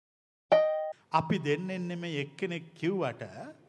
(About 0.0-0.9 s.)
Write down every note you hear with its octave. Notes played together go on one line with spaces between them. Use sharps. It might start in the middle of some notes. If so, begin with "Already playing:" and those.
D#5 G5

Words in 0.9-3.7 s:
අපි දෙන්නෙන් නෙමේ එක්කෙනෙක් කිව්වට